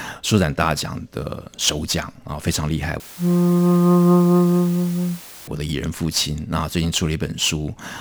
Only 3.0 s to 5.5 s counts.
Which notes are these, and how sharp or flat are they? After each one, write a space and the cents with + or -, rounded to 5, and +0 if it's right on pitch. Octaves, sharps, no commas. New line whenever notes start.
F3 +10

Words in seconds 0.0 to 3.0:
书展大奖的首奖啊，非常厉害。